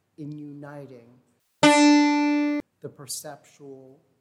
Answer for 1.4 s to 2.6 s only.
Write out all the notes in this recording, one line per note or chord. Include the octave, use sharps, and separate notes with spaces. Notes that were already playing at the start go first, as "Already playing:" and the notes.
D4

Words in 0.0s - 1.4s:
in uniting